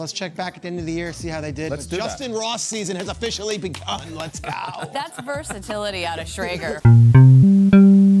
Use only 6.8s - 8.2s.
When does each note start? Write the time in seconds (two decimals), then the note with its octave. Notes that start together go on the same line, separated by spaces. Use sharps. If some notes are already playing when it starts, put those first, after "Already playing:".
6.85 A#2
7.15 C3
7.43 G3
7.73 G3